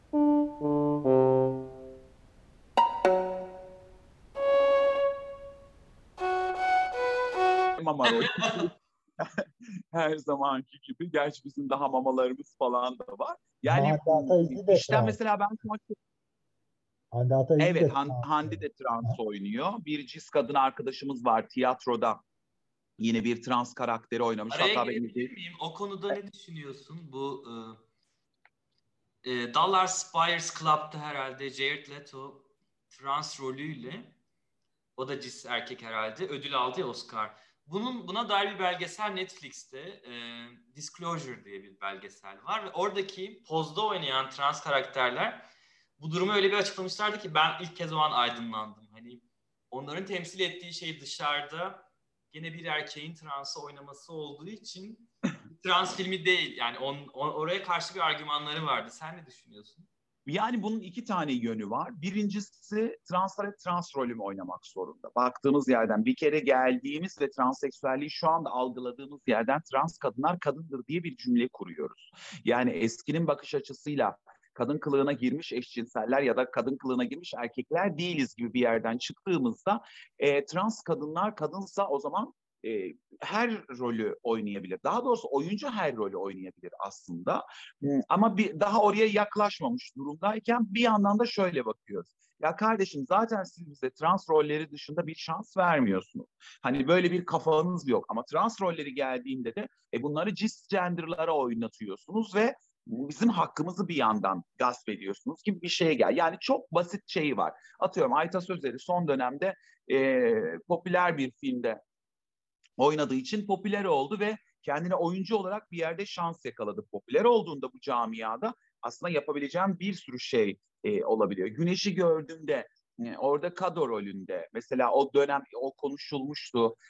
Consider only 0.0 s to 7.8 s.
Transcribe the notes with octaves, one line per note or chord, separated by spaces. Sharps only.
D4
D3
C3
A#5 B5
F#3
C#5
F#4
F#5
B4
F#4